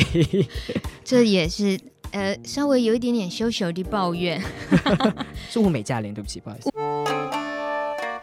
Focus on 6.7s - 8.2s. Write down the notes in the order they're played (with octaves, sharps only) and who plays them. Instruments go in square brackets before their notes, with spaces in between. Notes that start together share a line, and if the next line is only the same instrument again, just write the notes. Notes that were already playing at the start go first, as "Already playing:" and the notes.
[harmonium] D3 A4
[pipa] C4 C#4 G#4
[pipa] A3 D4 [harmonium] D5
[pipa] A#3 F#4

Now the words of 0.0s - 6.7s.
以这也是。呃，稍微有一点点羞羞的抱怨，是物美价廉，对不起，不好意思。